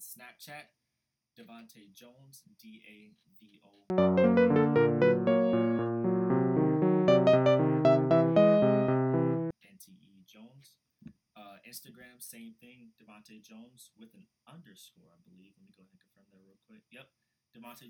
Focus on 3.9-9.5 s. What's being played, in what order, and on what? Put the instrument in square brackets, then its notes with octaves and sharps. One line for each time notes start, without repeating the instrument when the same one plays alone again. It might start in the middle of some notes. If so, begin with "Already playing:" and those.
Already playing: [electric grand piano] F#3
F#2 D5
C5
A#3
B4
D3
A4
A#2 A#4
F#3 B4
A#3 C#5
A#2
A#2
F#3
C3
D#3
F#3
C3 D5
D#5
C3
D5
D#3
C3 E5
E3 E5
G#3 D#5
C3
C3
E3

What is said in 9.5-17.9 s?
N T E Jones. Uh, Instagram, same thing, Davonte Jones with an underscore, I believe. Let me go ahead and confirm that real quick. Yep, Davonte